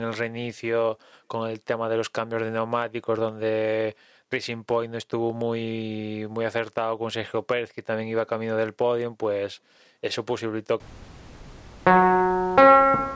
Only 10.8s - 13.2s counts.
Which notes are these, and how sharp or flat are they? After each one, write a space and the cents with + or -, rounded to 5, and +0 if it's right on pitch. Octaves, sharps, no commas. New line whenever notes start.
F#3 -15
C#4 -40